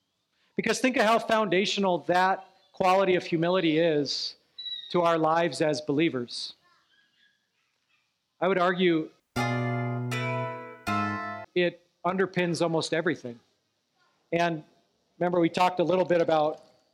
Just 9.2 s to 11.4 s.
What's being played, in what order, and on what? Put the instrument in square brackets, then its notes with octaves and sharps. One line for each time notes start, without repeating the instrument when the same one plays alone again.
[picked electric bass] B2 [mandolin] F4 G#4 D5 F5
[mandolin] A3 E4 B4
[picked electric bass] G#2 [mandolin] F4 A4 C5 E5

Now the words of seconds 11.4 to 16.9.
it underpins almost everything. And remember, we talked a little bit about